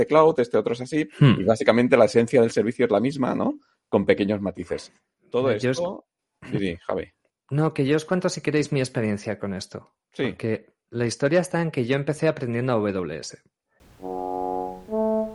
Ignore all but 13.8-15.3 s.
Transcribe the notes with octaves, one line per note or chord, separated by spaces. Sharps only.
F#2
A3